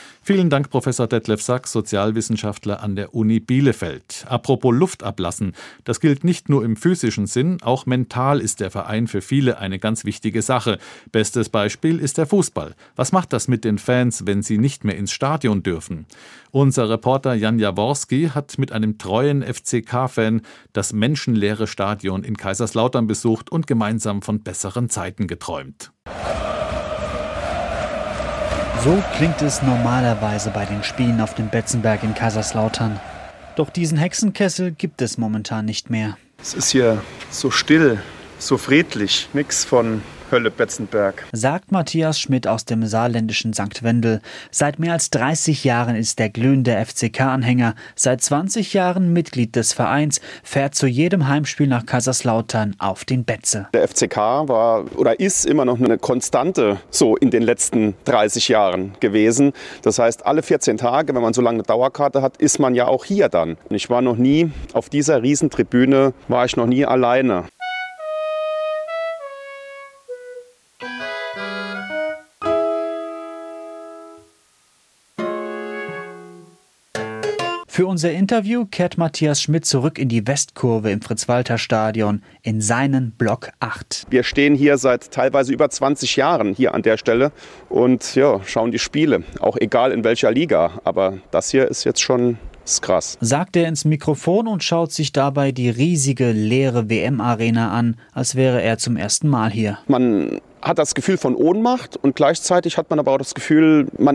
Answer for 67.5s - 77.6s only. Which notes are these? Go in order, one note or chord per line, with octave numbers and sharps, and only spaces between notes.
F#5
D#5
E5
C#5
B4
B3 B4 G5 G#6
G#4 C#5 E5 F#6
G3 G#4 E5 D6 F6
F#5
D#4 D#5 F#6
E4 G#4 D#6
A3 F4 F#4 G#4 C#5 D#5
F3
A2
G#4
F4